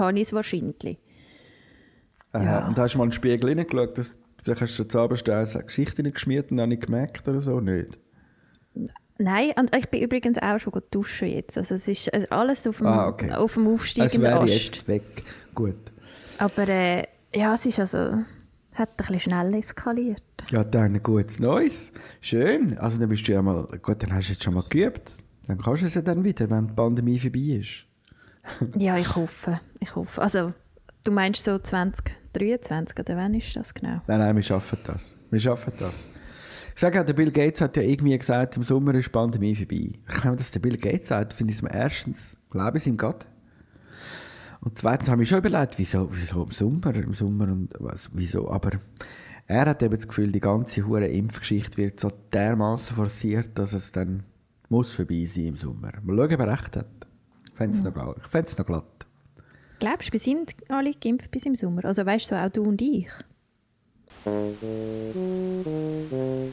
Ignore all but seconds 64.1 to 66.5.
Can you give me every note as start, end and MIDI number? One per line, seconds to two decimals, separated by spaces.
64.26 64.50 44
64.62 65.12 45
65.15 65.65 54
65.65 66.05 51
66.11 66.47 48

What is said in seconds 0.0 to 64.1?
habe ich es wahrscheinlich. Äh, Ja. Und hast du mal in den Spiegel hineingeschaut, dass vielleicht hast du Zahnpasta eine Geschichte geschmiert und dann nicht gemerkt oder so? Nicht? Nein, und ich bin übrigens auch schon gut duschen jetzt. Also es ist also alles auf dem, Ah, okay. auf dem Es aufsteigenden wäre Ast. jetzt weg. Gut. Aber äh, ja, es ist also, hat ein bisschen schnell eskaliert. Ja, dann ein gutes Neues. Schön. Also dann bist du ja mal, gut, dann hast du jetzt schon mal geübt. Dann kannst du es ja dann wieder, wenn die Pandemie vorbei ist. Ja, ich hoffe, ich hoffe. Also, du meinst so 2023, oder wann ist das genau? Nein, nein, wir schaffen das. Wir schaffen das. Ich sage ja, der Bill Gates hat ja irgendwie gesagt, im Sommer ist die Pandemie vorbei. Wenn man das der Bill Gates sagt, finde ich es mir erstens, glaube ich, ihm Gott. Und zweitens habe ich schon überlegt, wieso, wieso im Sommer, im Sommer und was, wieso, aber er hat eben das Gefühl, die ganze hure Impfgeschichte wird so dermaßen forciert, dass es dann muss vorbei sein im Sommer. Mal schauen, ob er recht hat. Ich fände es noch, ich fänd's noch glatt. Glaubst du, wir sind alle geimpft bis im Sommer? Also weißt du, so auch du und ich?